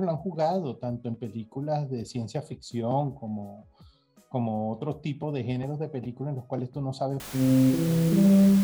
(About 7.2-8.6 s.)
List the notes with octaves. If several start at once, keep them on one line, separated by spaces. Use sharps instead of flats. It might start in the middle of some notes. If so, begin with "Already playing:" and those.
C3
E3
G3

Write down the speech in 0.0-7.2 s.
lo han jugado, tanto en películas de ciencia ficción como, como otros tipos de géneros de películas en los cuales tú no sabes